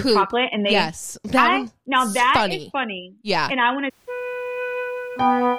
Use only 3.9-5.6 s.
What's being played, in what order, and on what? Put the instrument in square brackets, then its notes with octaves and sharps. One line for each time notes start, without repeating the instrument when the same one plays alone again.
[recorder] B4
[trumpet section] B3 [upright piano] G5